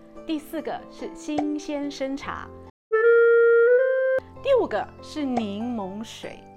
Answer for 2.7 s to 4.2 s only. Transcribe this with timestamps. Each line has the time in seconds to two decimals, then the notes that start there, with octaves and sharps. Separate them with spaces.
2.93 A4
3.03 A#4
3.67 B4
3.79 C5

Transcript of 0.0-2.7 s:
第四个是新鲜生茶，